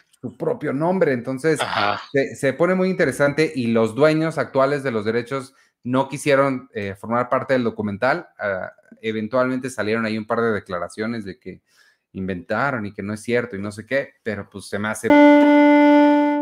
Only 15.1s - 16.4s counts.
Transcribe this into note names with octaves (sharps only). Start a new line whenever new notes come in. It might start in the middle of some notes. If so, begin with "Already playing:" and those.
Already playing: D4
D4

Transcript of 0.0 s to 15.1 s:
su propio nombre, entonces se, pone muy interesante y los dueños actuales de los derechos no quisieron eh, formar parte del documental, ah, eventualmente salieron ahí un par de declaraciones de que inventaron y que no es cierto y no sé qué, pero pues se me hace